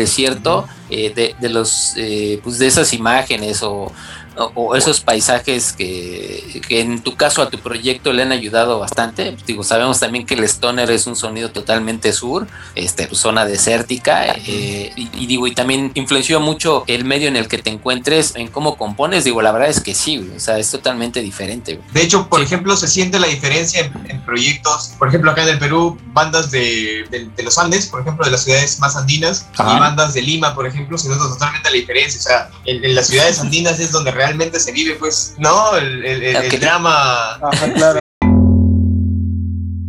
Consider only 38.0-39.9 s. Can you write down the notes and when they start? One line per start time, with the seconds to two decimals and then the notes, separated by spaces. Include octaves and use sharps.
38.22 F2 G#3 B3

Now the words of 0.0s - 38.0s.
desierto, eh, de, de los, eh, pues de esas imágenes o, o- o esos paisajes que, que en tu caso a tu proyecto le han ayudado bastante. Digo, sabemos también que el stoner es un sonido totalmente sur, este, pues, zona desértica, eh, y, y digo, y también influenció mucho el medio en el que te encuentres, en cómo compones, digo, la verdad es que sí, o sea, es totalmente diferente. De hecho, por ejemplo, se siente la diferencia en, en proyectos, por ejemplo, acá en el Perú, bandas de, de- de los Andes, por ejemplo, de las ciudades más andinas, Ajá. y bandas de Lima, por ejemplo, se nota totalmente la diferencia. O sea, en, en las ciudades andinas es donde realmente se vive, pues, ¿no? El, el- el- el Ok. drama Ajá, claro.